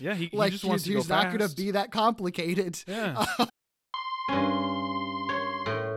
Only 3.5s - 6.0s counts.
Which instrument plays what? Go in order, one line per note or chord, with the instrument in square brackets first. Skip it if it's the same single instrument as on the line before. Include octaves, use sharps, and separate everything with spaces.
[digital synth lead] C6
[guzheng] G2 C#4
C#5
A2